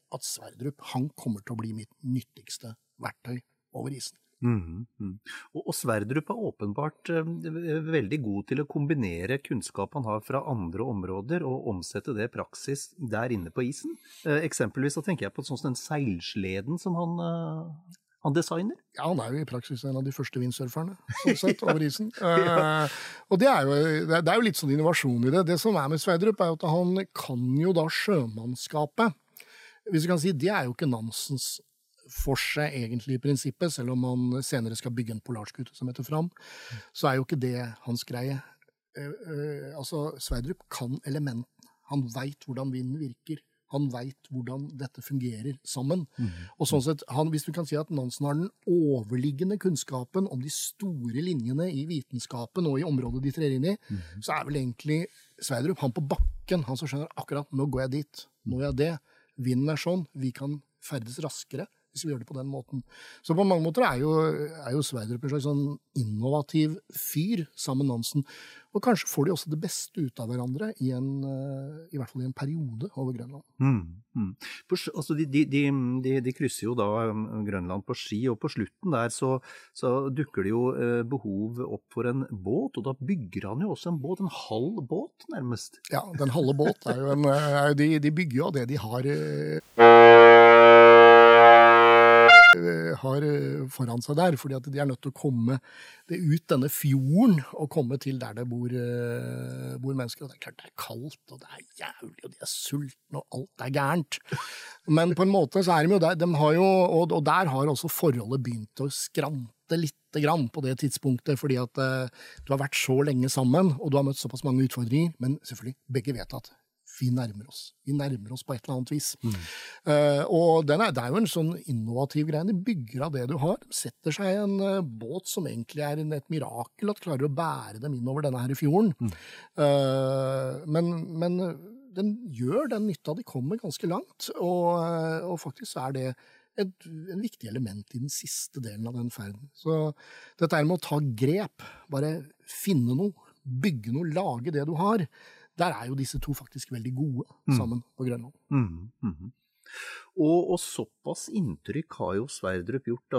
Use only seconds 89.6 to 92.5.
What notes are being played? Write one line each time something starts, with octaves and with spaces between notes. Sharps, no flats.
A#2
F5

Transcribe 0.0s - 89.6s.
at Sverdrup han kommer til å bli mitt nyttigste verktøy over isen. Mm, mm. Og, og, Sverdrup er åpenbart eh, veldig god til å kombinere kunnskap han har fra andre områder, og omsette det i praksis der inne på isen. Eh, eksempelvis så tenker jeg på sånn den seilsleden som han eh, han designer? Ja, han er jo i praksis en av de første windsurferne sånn sett, over isen. ja. uh, og det er, jo, det er, jo, litt sånn innovasjon i det. Det som er med Sverdrup, er jo at han kan jo da sjømannskapet. Hvis vi kan si, Det er jo ikke Nansens forse egentlig i prinsippet, selv om han senere skal bygge en polarskute som heter Fram. Så er jo ikke det hans greie. Uh, uh, altså, Sverdrup kan elementene. Han veit hvordan vinden virker. Han veit hvordan dette fungerer sammen. Mm. Og sånn sett, han, Hvis du kan si at Nansen har den overliggende kunnskapen om de store linjene i vitenskapen og i området de trer inn i, mm. så er vel egentlig Sverdrup han på bakken, han som skjønner akkurat nå går jeg dit, nå gjør jeg det. Vinden er sånn, vi kan ferdes raskere hvis vi gjør det på den måten. Så på mange måter er jo, er jo Sverdrup en slags sånn innovativ fyr sammen med Nansen. Og kanskje får de også det beste ut av hverandre, i, en, eh, i hvert fall i en periode over Grønland. Mm, mm. For, altså de, de, de, de, krysser jo da um, Grønland på ski, og på slutten der så, så, dukker det jo eh, behov opp for en båt, og da bygger han jo også en båt, en halv båt nærmest. Ja, den halve båt er jo en eh, de, bygger jo av det de har,